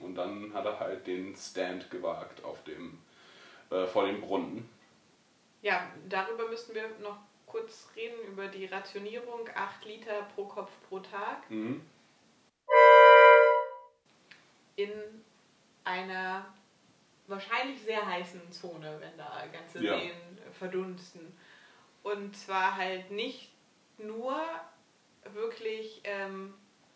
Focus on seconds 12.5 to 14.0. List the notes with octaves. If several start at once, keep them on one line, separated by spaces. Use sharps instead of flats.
A#4 C5 D5 B5